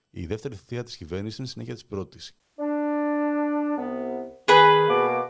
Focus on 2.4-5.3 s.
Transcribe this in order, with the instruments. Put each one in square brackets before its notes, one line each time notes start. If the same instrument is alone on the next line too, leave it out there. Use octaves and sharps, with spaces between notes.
[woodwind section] D4
C2 B3
[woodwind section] D#3 [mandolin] G#4 B4 B5
[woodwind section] B2 A#3 D6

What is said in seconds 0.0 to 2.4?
Η δεύτερη θητεία της κυβέρνησης είναι συνέχεια της πρώτης.